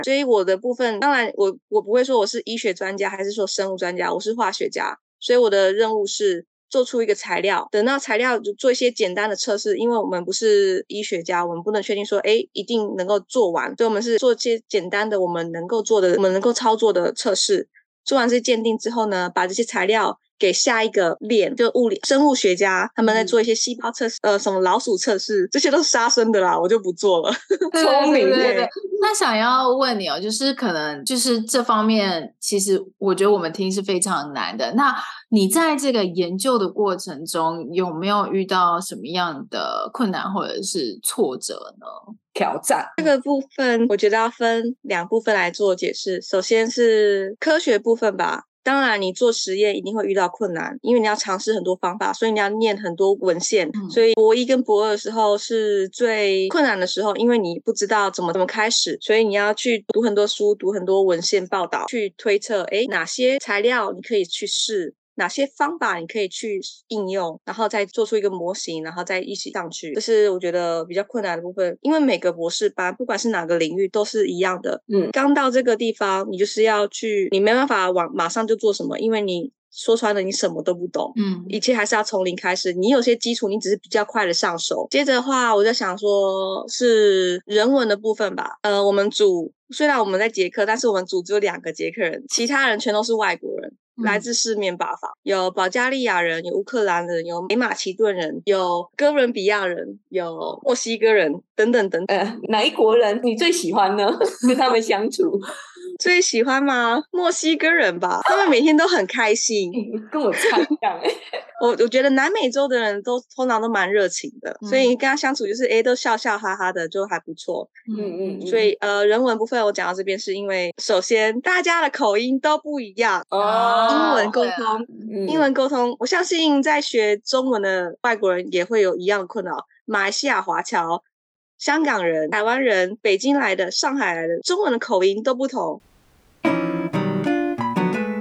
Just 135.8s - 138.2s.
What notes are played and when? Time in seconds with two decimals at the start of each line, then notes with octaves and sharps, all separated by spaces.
136.45 E3 F3 A#3 C#4 D#4 E4
136.93 B2 D#3 F#3 G3
137.26 D4 F4
137.58 A#2 B5
137.76 D3 F3 F#3 B3
137.94 G#3 A3 B4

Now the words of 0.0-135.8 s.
所以我的部分，当然我我不会说我是医学专家，还是说生物专家，我是化学。学家，所以我的任务是做出一个材料，等到材料就做一些简单的测试，因为我们不是医学家，我们不能确定说，哎，一定能够做完，所以我们是做一些简单的，我们能够做的，我们能够操作的测试。做完这些鉴定之后呢，把这些材料。给下一个链，就物理生物学家他们在做一些细胞测试，呃，什么老鼠测试，这些都是杀生的啦，我就不做了。聪明，对对对。那想要问你哦，就是可能就是这方面，其实我觉得我们听是非常难的。那你在这个研究的过程中，有没有遇到什么样的困难或者是挫折呢？挑战这个部分，我觉得要分两部分来做解释。首先是科学部分吧。当然，你做实验一定会遇到困难，因为你要尝试很多方法，所以你要念很多文献。嗯、所以博一跟博二的时候是最困难的时候，因为你不知道怎么怎么开始，所以你要去读很多书，读很多文献报道，去推测，诶，哪些材料你可以去试。哪些方法你可以去应用，然后再做出一个模型，然后再一起上去，这是我觉得比较困难的部分。因为每个博士班，不管是哪个领域，都是一样的。嗯，刚到这个地方，你就是要去，你没办法往马上就做什么，因为你说穿了，你什么都不懂。嗯，一切还是要从零开始。你有些基础，你只是比较快的上手。接着的话，我在想说，是人文的部分吧。呃，我们组虽然我们在捷克，但是我们组只有两个捷克人，其他人全都是外国人。来自四面八方，有保加利亚人，有乌克兰人，有美马其顿人，有哥伦比亚人，有墨西哥人，等等等等。呃，哪一国人你最喜欢呢？跟他们相处？最喜欢吗？墨西哥人吧，他们每天都很开心，跟我差一样哎。我我觉得南美洲的人都通常都蛮热情的，嗯、所以跟他相处就是哎，都笑笑哈哈的，就还不错。嗯嗯，嗯。所以呃，人文部分我讲到这边，是因为首先大家的口音都不一样哦，英文沟通，嗯、英文沟通，我相信在学中文的外国人也会有一样的困扰。马来西亚华侨香港人、台湾人、北京来的、上海来的，中文的口音都不同。